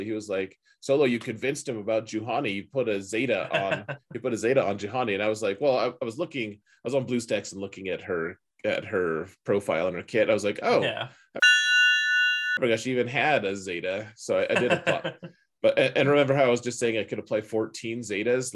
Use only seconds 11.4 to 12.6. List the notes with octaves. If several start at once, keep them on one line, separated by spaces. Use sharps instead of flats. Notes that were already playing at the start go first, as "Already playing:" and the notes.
F#6 A6 F7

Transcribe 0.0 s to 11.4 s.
he was like. Solo, you convinced him about Juhani. You put a Zeta on you put a Zeta on Juhani, and I was like, well, I, I was looking, I was on BlueStacks and looking at her at her profile and her kit. I was like, oh, yeah. I